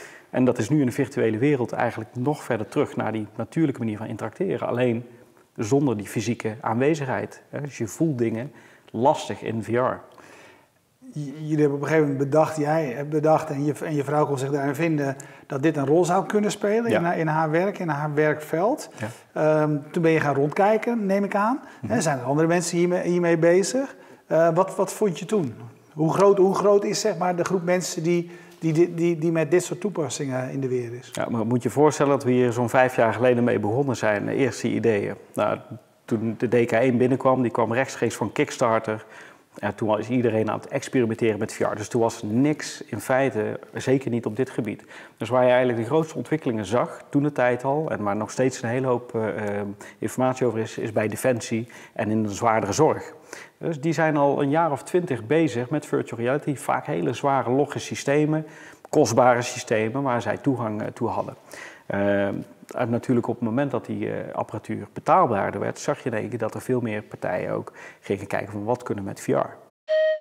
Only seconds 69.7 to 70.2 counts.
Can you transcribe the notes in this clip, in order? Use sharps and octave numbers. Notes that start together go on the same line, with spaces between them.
D#5